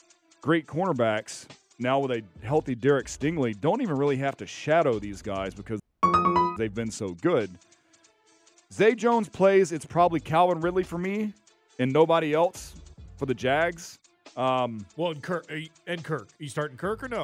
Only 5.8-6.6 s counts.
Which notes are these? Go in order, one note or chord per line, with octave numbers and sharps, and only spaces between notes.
F3 C#6
D#6
F3 C#6
B5